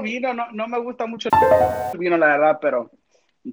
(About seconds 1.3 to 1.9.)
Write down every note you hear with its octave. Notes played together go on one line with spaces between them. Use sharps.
A5
C5
D#5
F#5